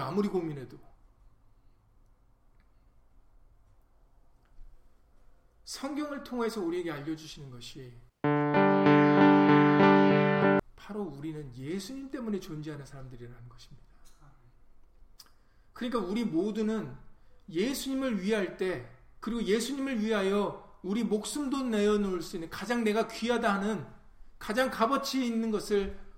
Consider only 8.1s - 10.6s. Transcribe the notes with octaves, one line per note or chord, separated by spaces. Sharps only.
D3
G3 D4
D3
G3 D4
D3
G3 D4
D3
G3 D4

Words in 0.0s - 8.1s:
아무리 고민해도. 성경을 통해서 우리에게 알려주시는 것이